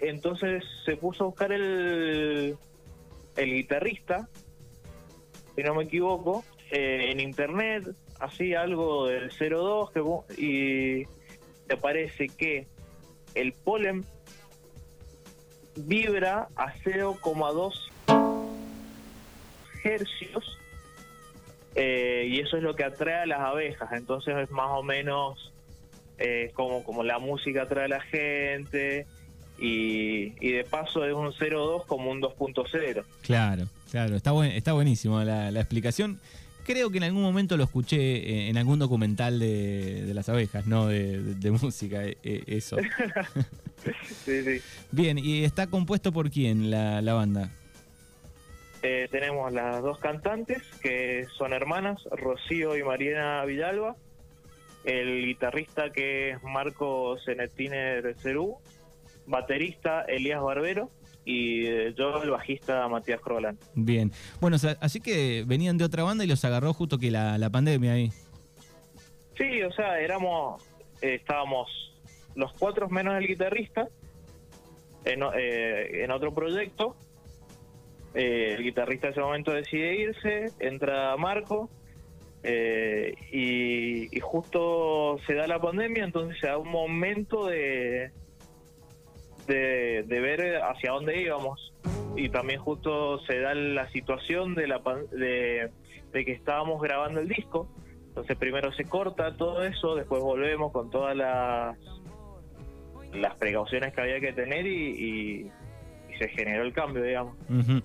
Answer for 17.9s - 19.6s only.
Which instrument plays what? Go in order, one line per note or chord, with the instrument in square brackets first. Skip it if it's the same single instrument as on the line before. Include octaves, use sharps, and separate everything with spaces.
[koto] A3 A#3 C#4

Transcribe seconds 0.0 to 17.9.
Entonces se puso a buscar el, el guitarrista, si no me equivoco, eh, en internet, así algo del 02, que, y te parece que el polen vibra a 0,2